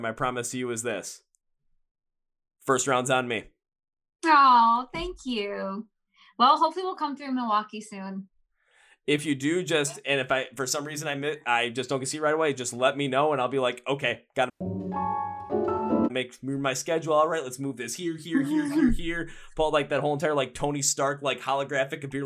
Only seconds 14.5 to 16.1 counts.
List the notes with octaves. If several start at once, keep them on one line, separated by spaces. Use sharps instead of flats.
G2 F#3
G#5 A5 C#6
A3 F4 F#4 G#4 D5
A5 E6
G3 A3 A#3 D4 E4 C5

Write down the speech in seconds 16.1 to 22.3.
make move my schedule. All right, let's move this here, here, here, here, here. Pull like that whole entire like Tony Stark like holographic computer.